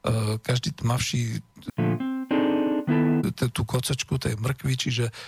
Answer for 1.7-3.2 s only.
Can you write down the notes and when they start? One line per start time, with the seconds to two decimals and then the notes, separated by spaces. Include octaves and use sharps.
1.78 A#2 D3 F3 A3
2.00 C4
2.31 C4 D4 D#4 G#4 A4
2.87 D#3 B3 E4 A4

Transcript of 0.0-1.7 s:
každý tmavší